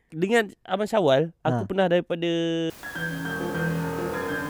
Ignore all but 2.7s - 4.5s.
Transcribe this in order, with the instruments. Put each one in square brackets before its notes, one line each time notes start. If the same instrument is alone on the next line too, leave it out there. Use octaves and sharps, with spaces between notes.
[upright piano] G#6
E2 G6
C#3
E1 G6
F3
E2 G6
C#3
E1
F3
F#2 G#6
D3 G6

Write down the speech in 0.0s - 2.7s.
Dengan Abang Syawal, aku Ha. pernah daripada